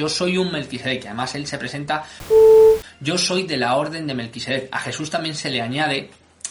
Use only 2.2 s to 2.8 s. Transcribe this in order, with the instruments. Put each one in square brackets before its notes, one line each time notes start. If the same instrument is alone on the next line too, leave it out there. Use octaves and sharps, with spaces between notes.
[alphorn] A4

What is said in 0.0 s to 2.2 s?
Yo soy un Melquisedec, además él se presenta,